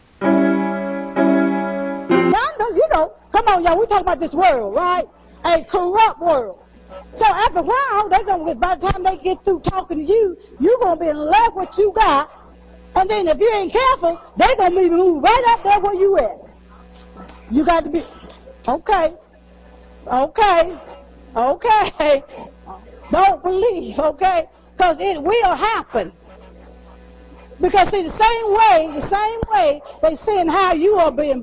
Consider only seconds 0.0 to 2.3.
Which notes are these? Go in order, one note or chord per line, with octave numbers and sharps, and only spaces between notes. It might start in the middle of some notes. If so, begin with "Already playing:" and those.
G3 C#4 E4
G3 C#4 E4
F3 C4 G4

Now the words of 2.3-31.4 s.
yonder, you know. Come on, y'all, we talking about this world, right? A corrupt world. So after a while, they're gonna get by the time they get through talking to you, you're gonna be in love with what you got. And then if you ain't careful, they're gonna be moved right up there where you at. You got to be okay. Okay. Okay. Don't believe, okay? Because it will happen. Because see, the same way, the same way they seeing how you are being